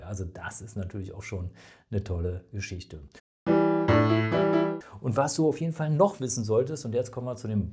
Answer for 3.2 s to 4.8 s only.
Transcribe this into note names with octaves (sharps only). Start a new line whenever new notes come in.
E3 G3
A2 D4
E4
E3 G3 E4
E4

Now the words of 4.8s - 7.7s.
Und was du auf jeden Fall noch wissen solltest, und jetzt kommen wir zu dem